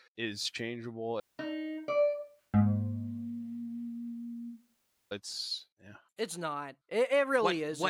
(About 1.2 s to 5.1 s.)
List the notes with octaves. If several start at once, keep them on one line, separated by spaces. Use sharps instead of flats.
D#4
D5
G#2 A#3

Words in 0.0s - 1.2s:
is changeable.